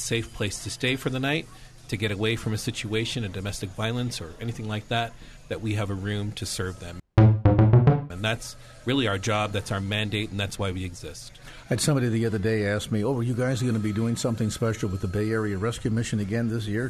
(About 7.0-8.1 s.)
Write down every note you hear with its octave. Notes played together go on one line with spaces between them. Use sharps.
A2
G#2
A2
B2
D3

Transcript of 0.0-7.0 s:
safe place to stay for the night, to get away from a situation, a domestic violence or anything like that, that we have a room to serve them.